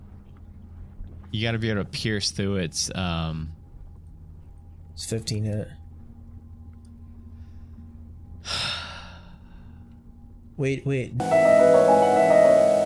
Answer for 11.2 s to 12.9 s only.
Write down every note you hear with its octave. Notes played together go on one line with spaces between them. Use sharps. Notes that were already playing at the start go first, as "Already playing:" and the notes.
Already playing: G#2 E3 F#5
G#2 E5
D#5
E3 B4
C#5
G#2 G#5
F#5
E3 E5
D#5
G#2 C#5